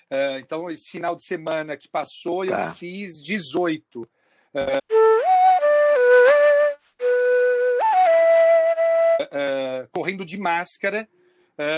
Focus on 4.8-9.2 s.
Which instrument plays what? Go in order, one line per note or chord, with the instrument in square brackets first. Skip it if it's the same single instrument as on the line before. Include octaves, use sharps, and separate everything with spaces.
[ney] A4
F#5
D5
B4
D5
B4
A5
F#5
E5
E5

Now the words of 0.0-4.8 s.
então esse final de semana que passou tá. eu fiz 18